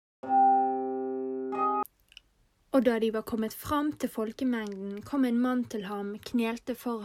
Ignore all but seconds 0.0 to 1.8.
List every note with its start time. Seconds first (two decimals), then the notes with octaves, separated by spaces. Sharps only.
0.23 C3
1.52 G#4 D#5